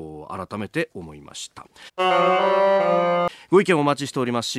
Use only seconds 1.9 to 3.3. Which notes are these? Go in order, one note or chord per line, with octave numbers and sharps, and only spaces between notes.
F#3
F3
F#3
G3
F3